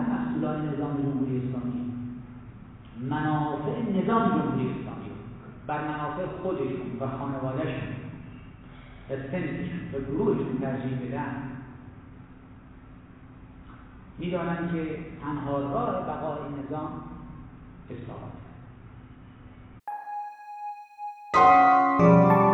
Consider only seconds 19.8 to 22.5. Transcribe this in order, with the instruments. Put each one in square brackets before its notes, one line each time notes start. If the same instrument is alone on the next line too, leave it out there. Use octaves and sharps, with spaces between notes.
[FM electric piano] G#5
[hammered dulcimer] C#4 F4 [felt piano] F#5 C6 D#6 [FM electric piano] B6
[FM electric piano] B2 F3 G#4 [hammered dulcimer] G3 D5
[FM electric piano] A5 C#6 D6